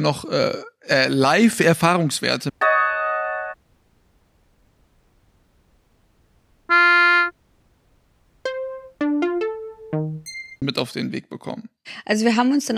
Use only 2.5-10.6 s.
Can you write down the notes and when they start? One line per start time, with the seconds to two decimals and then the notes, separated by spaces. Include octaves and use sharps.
2.61 C#5 D#5 F#5 A5
6.70 F4
8.45 C5
9.01 D4
9.22 F4
9.41 A4
9.93 D#3
10.26 C7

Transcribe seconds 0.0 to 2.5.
noch äh, äh, Live-Erfahrungswerte